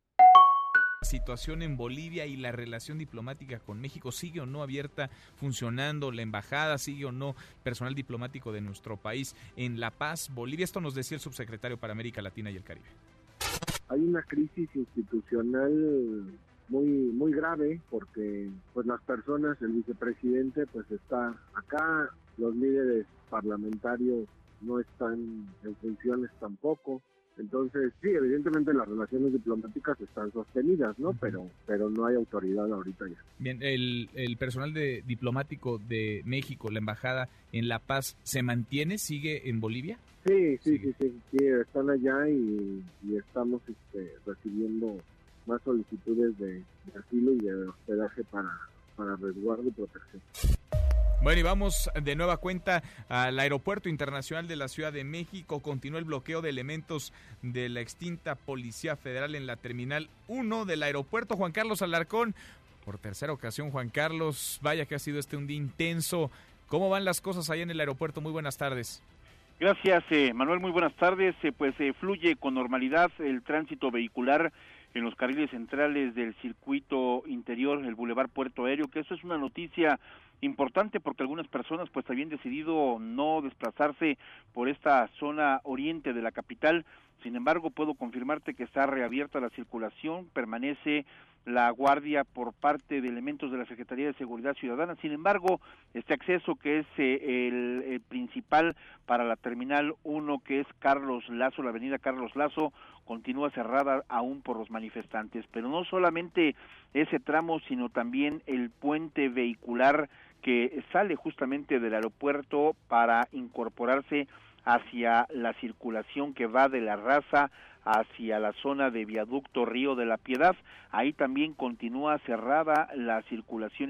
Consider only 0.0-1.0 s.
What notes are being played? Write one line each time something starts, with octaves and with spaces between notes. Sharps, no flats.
F#5
C#6
F#6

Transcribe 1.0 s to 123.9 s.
situación en Bolivia y la relación diplomática con México, ¿sigue o no abierta, funcionando la embajada? ¿Sigue o no personal diplomático de nuestro país en La Paz, Bolivia? Esto nos decía el subsecretario para América Latina y el Caribe. hay una crisis institucional muy muy grave porque pues las personas el vicepresidente pues está acá los líderes parlamentarios no están en funciones tampoco entonces, sí, evidentemente las relaciones diplomáticas están sostenidas, ¿no? Pero, pero no hay autoridad ahorita ya. Bien, el, el personal de, diplomático de México, la embajada en La Paz, ¿se mantiene? ¿Sigue en Bolivia? Sí, sí, sí, sí, están allá y, estamos este, recibiendo más solicitudes de, de asilo y de hospedaje para, para resguardo y protección. Bueno, y vamos de nueva cuenta al Aeropuerto Internacional de la Ciudad de México. Continúa el bloqueo de elementos de la extinta Policía Federal en la Terminal 1 del aeropuerto. Juan Carlos Alarcón, por tercera ocasión, Juan Carlos, vaya que ha sido este un día intenso. ¿Cómo van las cosas ahí en el aeropuerto? Muy buenas tardes. Gracias, eh, Manuel. Muy buenas tardes. Eh, pues eh, fluye con normalidad el tránsito vehicular en los carriles centrales del circuito interior, el Boulevard Puerto Aéreo, que eso es una noticia importante porque algunas personas pues habían decidido no desplazarse por esta zona oriente de la capital. Sin embargo, puedo confirmarte que está reabierta la circulación, permanece la guardia por parte de elementos de la Secretaría de Seguridad Ciudadana. Sin embargo, este acceso que es eh, el, principal para la Terminal 1, que es Carlos Lazo, la avenida Carlos Lazo, continúa cerrada aún por los manifestantes. Pero no solamente ese tramo, sino también el puente vehicular que sale justamente del aeropuerto para incorporarse hacia la circulación que va de la raza hacia la zona de viaducto Río de la Piedad. Ahí también continúa cerrada la circulación